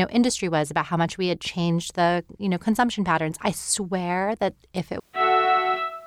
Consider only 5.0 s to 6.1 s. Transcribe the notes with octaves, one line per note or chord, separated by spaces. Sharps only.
F#4 A4 E5 F#5 E6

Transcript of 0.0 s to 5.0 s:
know industry was about how much we had changed the you know consumption patterns i swear that if it